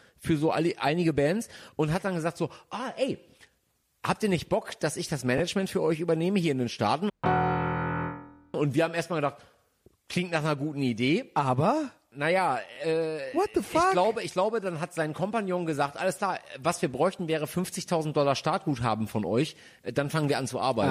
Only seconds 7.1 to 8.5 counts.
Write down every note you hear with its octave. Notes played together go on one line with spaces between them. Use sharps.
E1 F#4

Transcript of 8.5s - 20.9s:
Und wir haben erstmal gedacht, klingt nach einer guten Idee. aber, Naja, äh, What the fuck? ich glaube, ich glaube, dann hat sein Kompagnon gesagt, alles klar, was wir bräuchten wäre 50.000 Dollar Startguthaben von euch, äh, dann fangen wir an zu arbeiten.